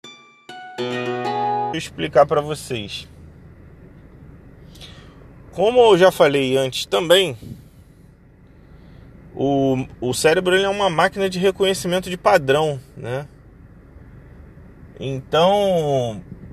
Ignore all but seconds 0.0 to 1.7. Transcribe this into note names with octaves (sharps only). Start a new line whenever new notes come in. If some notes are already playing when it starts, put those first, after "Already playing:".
D6
F#5
B2 A5
B4 D#5 F5
F#4
G#4 A5 B5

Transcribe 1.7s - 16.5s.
eu explicar para vocês. Como eu já falei antes também, o, o cérebro é uma máquina de reconhecimento de padrão, né? Então,